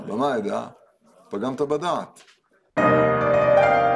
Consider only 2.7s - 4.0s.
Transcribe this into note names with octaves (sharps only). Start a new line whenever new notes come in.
F1 D#2 D#3 G3 A#3 D#5
D5
D#5
D5
G5
F5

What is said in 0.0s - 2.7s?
במה ידע? פגמת בדעת.